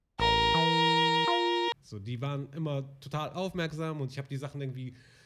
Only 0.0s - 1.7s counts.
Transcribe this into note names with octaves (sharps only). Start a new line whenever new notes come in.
A1 A#4
E3
F4